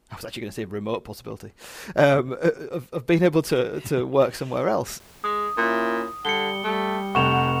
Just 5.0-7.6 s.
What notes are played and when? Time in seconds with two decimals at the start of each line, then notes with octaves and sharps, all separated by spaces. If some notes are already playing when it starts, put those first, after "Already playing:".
5.24 G#3 D#6
5.57 A#2 C#4 E4
6.25 D3 G3 C#7 G7
6.64 G3 A3
7.15 F1 G2 F#5 C#6 E7 F7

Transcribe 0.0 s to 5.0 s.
I was actually going to say remote possibility um, of, of, being able to, to work somewhere else.